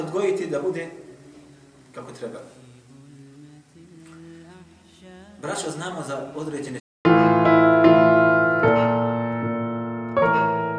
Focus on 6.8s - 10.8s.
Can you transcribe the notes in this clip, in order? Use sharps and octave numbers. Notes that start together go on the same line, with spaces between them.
A2 E3 F4
E4
A2 E3 F4
A#2 A4
A#2
C#5
A2 E3 A#4